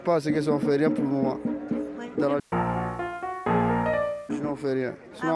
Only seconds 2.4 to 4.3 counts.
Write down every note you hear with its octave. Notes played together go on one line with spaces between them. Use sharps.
A#1 A#2 F3 A#4
F#4
F4
F#4
A#1 A#2 F3 G#4
A#4
D#5
D5